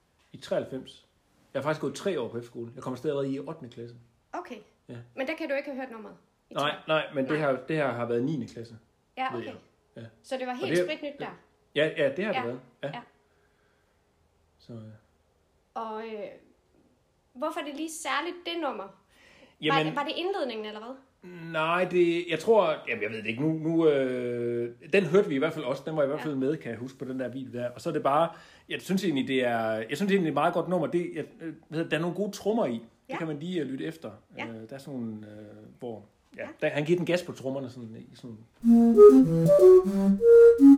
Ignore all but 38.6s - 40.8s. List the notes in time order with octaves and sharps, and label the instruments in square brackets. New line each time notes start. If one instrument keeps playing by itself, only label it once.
[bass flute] A#3
G#4
C4
E3
D5
F#4
G3
A#4
C#4